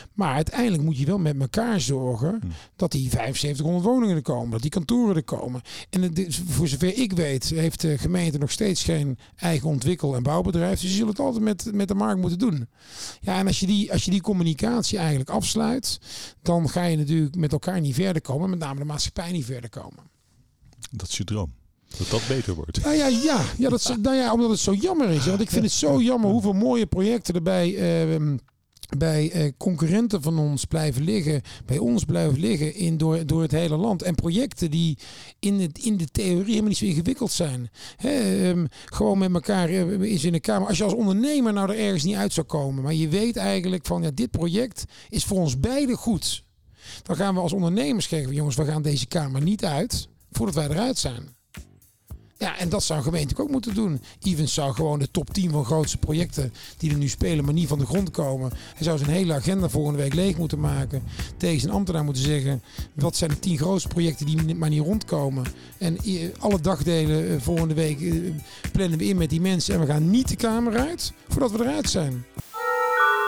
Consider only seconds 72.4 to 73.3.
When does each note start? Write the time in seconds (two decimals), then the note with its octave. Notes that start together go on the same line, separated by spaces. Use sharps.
72.54 A#4 B4 G5 A5 E6
72.97 G#4 A5 C6 D6 F#6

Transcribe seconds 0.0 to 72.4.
Maar uiteindelijk moet je wel met elkaar zorgen hmm. dat die 7500 woningen er komen, dat die kantoren er komen. En het, voor zover ik weet, heeft de gemeente nog steeds geen eigen ontwikkel- en bouwbedrijf. Dus je zult het altijd met, met de markt moeten doen. Ja, en als je, die, als je die communicatie eigenlijk afsluit, dan ga je natuurlijk met elkaar niet verder komen, met name de maatschappij niet verder komen. Dat is je droom. Dat dat beter wordt. Nou ja, ja, ja, dat, nou ja omdat het zo jammer is. Want ik vind het zo jammer hoeveel mooie projecten erbij uh, bij uh, concurrenten van ons blijven liggen, bij ons blijven liggen in, door, door het hele land. En projecten die in, het, in de theorie helemaal niet zo ingewikkeld zijn. um, gewoon met elkaar uh, is in de kamer. Als je als ondernemer nou er ergens niet uit zou komen, maar je weet eigenlijk van ja, dit project is voor ons beiden goed. Dan gaan we als ondernemers zeggen, jongens, we gaan deze kamer niet uit voordat wij eruit zijn. Ja, en dat zou een gemeente ook moeten doen. Evans zou gewoon de top 10 van grootste projecten die er nu spelen, maar niet van de grond komen. Hij zou zijn hele agenda volgende week leeg moeten maken. Tegen zijn ambtenaar moeten zeggen: wat zijn de 10 grootste projecten die maar niet rondkomen. En alle dagdelen eh, volgende week eh, plannen we in met die mensen. En we gaan niet de Kamer uit voordat we eruit zijn.